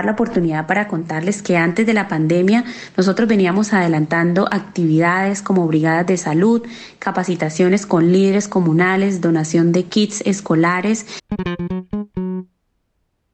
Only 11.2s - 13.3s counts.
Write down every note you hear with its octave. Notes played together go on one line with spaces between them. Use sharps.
G#3
F#3
F3
F3
F#3
G#3
F#3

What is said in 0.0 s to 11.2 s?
la oportunidad para contarles que antes de la pandemia nosotros veníamos adelantando actividades como brigadas de salud, capacitaciones con líderes comunales, donación de kits escolares